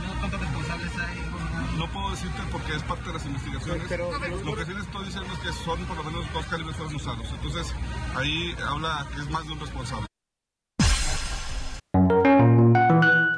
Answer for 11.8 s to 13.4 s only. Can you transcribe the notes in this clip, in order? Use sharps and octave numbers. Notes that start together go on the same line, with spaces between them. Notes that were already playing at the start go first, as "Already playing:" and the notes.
F#2
A#4
C#4
A#2
A#2
F#5
E3
F#6